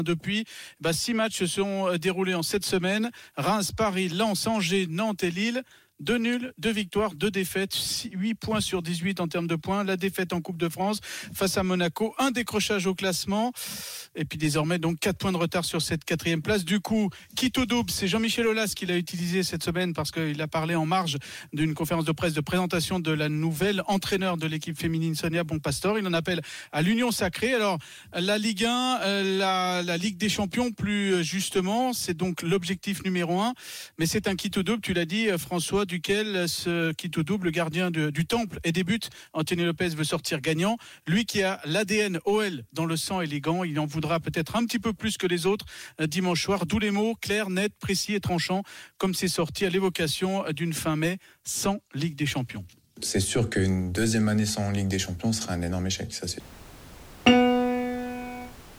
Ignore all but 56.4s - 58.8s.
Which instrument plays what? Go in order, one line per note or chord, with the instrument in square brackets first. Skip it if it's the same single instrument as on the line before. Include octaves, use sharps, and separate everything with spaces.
[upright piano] B3 F7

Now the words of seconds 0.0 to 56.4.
Depuis, bah, 6 matchs se sont euh, déroulés en cette semaine. Reims, Paris, Lens, Angers, Nantes et Lille. Deux nuls, deux victoires, deux défaites, 8 points sur 18 en termes de points. La défaite en Coupe de France face à Monaco, un décrochage au classement. Et puis désormais, donc, 4 points de retard sur cette quatrième place. Du coup, quitte au double, c'est Jean-Michel Aulas qui l'a utilisé cette semaine parce qu'il a parlé en marge d'une conférence de presse de présentation de la nouvelle entraîneur de l'équipe féminine Sonia Bonpastor. Il en appelle à l'union sacrée. Alors, la Ligue 1, euh, la, la Ligue des Champions, plus justement, c'est donc l'objectif numéro un. Mais c'est un kit au double, tu l'as dit, euh, François, duquel ce kit au double, le gardien du Temple et des buts, Anthony Lopez veut sortir gagnant. Lui qui a l'ADN OL dans le sang élégant, il en voudra peut-être un petit peu plus que les autres euh, dimanche soir. D'où les mots clairs, nets, précis et tranchants, comme c'est sorti à l'évocation euh, d'une fin mai sans Ligue des Champions. C'est sûr qu'une deuxième année sans Ligue des Champions serait un énorme échec, ça c'est